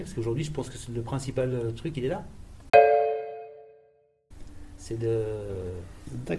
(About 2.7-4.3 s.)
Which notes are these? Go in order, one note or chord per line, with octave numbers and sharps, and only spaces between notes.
A4 C#5 D5 F5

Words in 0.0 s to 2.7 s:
Parce qu'aujourd'hui, je pense que le principal euh, truc, il est là.